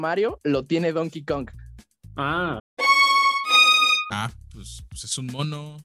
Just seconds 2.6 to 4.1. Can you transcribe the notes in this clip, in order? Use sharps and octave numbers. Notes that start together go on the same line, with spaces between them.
C#6
D#6